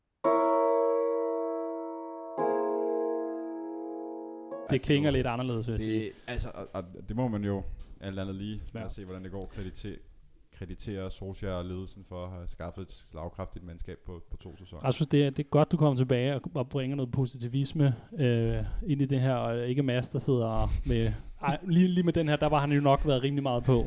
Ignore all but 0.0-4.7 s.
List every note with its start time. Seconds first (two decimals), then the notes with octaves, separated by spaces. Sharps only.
0.24 E4 A#4 C#5
2.37 A#3 E4 G#4 C5
4.51 C#5